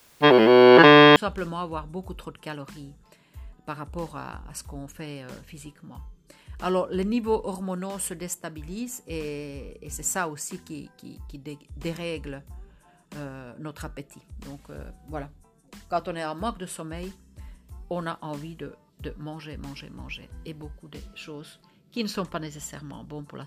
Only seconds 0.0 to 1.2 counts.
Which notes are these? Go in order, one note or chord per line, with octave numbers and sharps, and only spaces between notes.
D3
B2
A2
B2
E3
D3